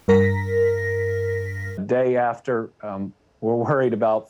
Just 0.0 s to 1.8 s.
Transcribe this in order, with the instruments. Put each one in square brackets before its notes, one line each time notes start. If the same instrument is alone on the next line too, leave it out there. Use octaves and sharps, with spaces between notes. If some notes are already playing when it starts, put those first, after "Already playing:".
[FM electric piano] G2 A#4 A#6 B6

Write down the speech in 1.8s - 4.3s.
day after, um, we're worried about